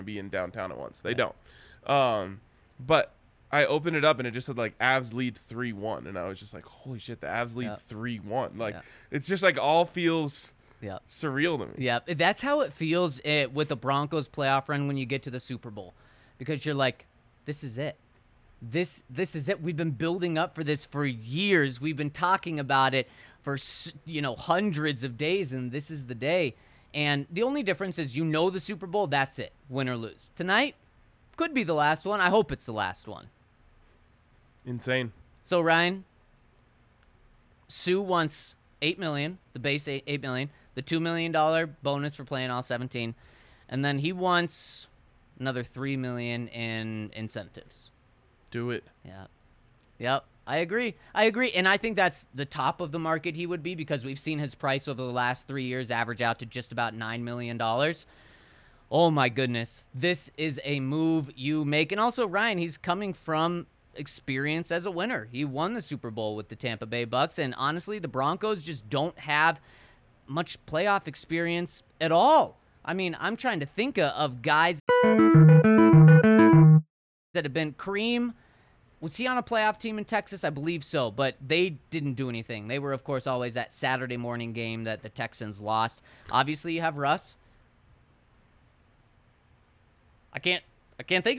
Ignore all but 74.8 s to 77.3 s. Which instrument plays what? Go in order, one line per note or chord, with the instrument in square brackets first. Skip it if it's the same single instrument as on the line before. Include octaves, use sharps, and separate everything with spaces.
[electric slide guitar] B4
A3
E4
D#3
B4
A3
E4
D#3
B4
A3
E4
D#3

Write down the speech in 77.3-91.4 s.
that have been Kareem. Was he on a playoff team in Texas? I believe so, but they didn't do anything. They were, of course, always that Saturday morning game that the Texans lost. Obviously, you have Russ. I can't. I can't think